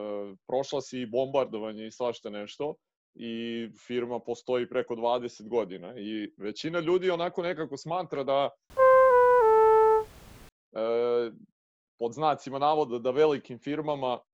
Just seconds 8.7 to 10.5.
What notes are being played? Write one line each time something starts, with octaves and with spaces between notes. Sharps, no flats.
C5
B4
A4